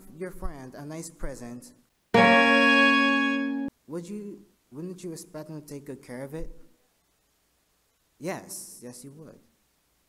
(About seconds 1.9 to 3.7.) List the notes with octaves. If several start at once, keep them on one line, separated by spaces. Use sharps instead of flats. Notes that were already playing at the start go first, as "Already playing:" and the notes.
A#3 C#4 C#5 G#5